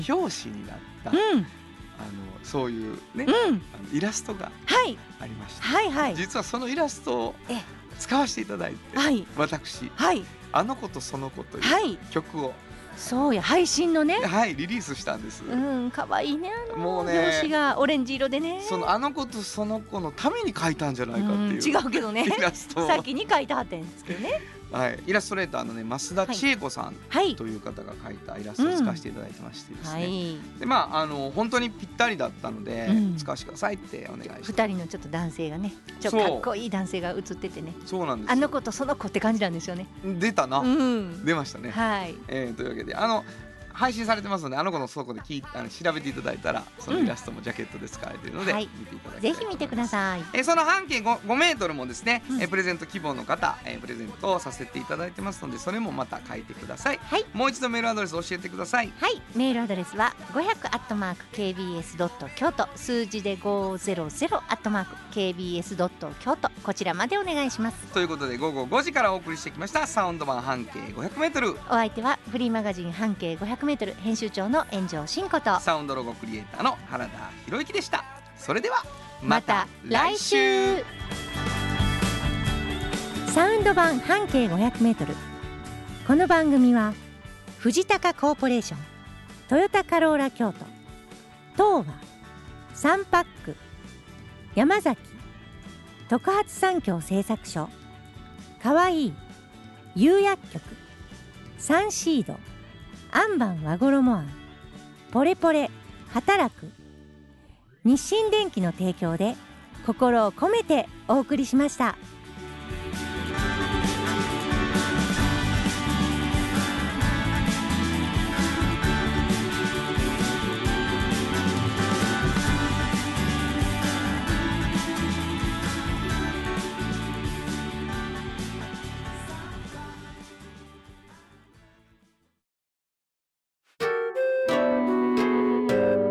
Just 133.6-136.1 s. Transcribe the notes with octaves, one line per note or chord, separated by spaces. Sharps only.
F#4 G4 A4 A#4
C5
B3 D4 E4 G4 C#5
F#4
A3 G#4 C5
G#2 G3 C5